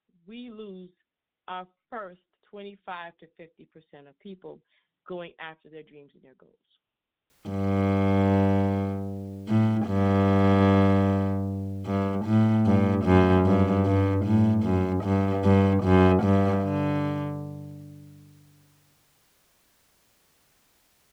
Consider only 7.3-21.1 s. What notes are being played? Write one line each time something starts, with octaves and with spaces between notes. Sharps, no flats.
G2
A2
G2
G2
A2
G2
F#2
G2
G2
A2
F#2
G2
G2
F#2
G2
D3